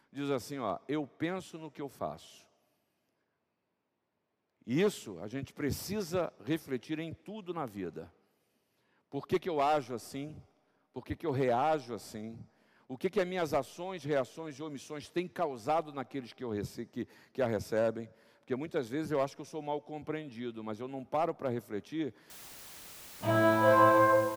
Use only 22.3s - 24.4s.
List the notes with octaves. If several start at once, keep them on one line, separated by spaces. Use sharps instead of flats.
A2 E4
C5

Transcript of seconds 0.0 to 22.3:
Diz assim, ó, eu penso no que eu faço. E isso a gente precisa refletir em tudo na vida. Por que, que eu ajo assim? Por que, que eu reajo assim? O que, que as minhas ações, reações e omissões têm causado naqueles que, eu rece que, que a recebem? Porque muitas vezes eu acho que eu sou mal compreendido, mas eu não paro para refletir